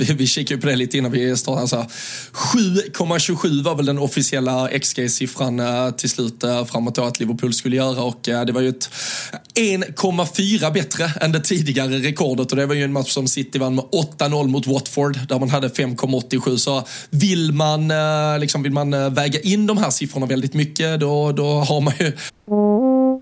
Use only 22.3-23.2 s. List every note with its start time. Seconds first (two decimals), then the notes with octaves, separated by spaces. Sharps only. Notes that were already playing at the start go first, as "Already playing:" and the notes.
22.49 G#3
22.80 C4